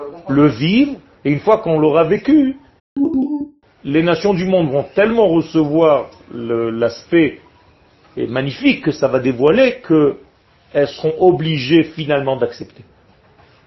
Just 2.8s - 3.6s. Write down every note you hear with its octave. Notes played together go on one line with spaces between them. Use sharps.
C#4
E4
C4
D4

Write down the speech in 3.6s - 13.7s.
les nations du monde vont tellement recevoir l'aspect magnifique que ça va dévoiler qu'elles seront obligées finalement d'accepter.